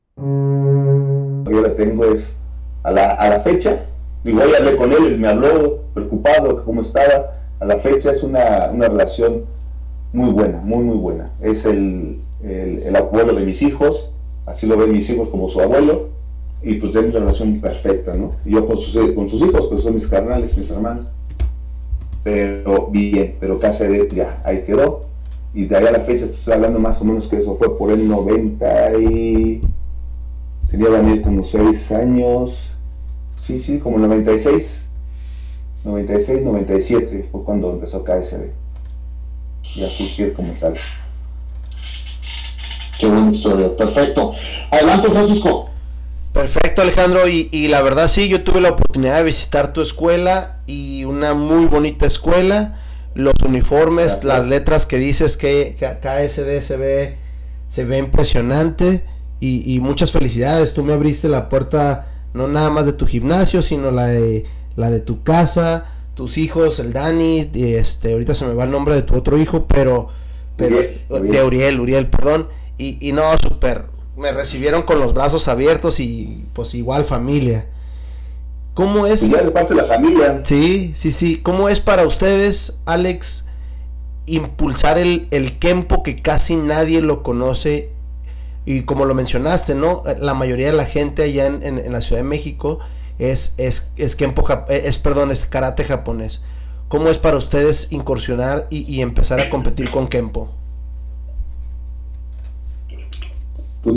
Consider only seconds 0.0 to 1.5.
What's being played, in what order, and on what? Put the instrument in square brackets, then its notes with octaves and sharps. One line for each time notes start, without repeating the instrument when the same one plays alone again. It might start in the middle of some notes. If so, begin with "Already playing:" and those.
[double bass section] C#3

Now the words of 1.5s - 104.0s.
que yo le tengo es a la, a la fecha. Digo, hoy hablé con él, me habló preocupado, cómo estaba. A la fecha es una, una relación muy buena, muy, muy buena. Es el, el abuelo de mis hijos, así lo ven mis hijos como su abuelo y pues tenemos una relación perfecta, ¿no? yo con sus, con sus hijos, pues son mis carnales, mis hermanos. Pero bien, pero de ya, ahí quedó. Y de ahí a la fecha estoy hablando más o menos que eso fue por el 90 y... Tenía Daniel como 6 años. Sí, sí, como 96. 96, 97 fue cuando empezó KSD. Ya fui como tal. Qué buena historia, perfecto. Adelante Francisco. Perfecto Alejandro y, la verdad sí, yo tuve la oportunidad de visitar tu escuela y una muy bonita escuela, los uniformes, las letras que dices que, que KSD se ve, se ve impresionante y, muchas felicidades, tú me abriste la puerta no nada más de tu gimnasio, sino la de, la de tu casa, tus hijos, el Dani, y este, ahorita se me va el nombre de tu otro hijo, pero, pero de Uriel, Uriel, perdón, y, y no, súper me recibieron con los brazos abiertos y pues igual familia. ¿Cómo es? Y de parte de la familia. Sí, sí, sí. ¿Cómo es para ustedes, Alex, impulsar el, el Kempo que casi nadie lo conoce? Y como lo mencionaste, ¿no? La mayoría de la gente allá en, en, la Ciudad de México es, es, es Kempo, es, perdón, es karate japonés. ¿Cómo es para ustedes incursionar y, y empezar a competir con Kempo? Pues